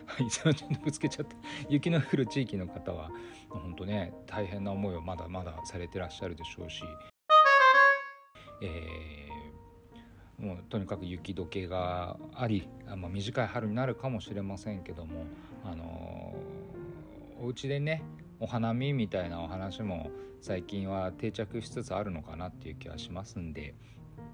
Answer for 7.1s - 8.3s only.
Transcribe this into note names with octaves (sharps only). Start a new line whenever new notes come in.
D#5
C#5
C5
C#5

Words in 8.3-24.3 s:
えー、もうとにかく雪解けがあり、まあ、短い春になるかもしれませんけどもあのー、お家でねお花見みたいなお話も最近は定着しつつあるのかなっていう気はしますんで